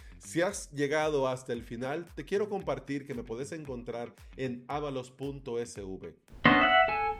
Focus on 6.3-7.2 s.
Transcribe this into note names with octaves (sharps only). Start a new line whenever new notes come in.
B3 C#4 D4 C5 D#5
E5 F#5 F#6
A4 G#5